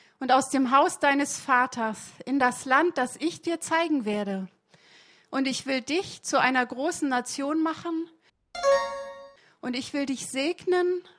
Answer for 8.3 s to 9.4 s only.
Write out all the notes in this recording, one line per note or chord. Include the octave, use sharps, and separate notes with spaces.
F5
C#5
A#5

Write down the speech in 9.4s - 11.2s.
und ich will dich segnen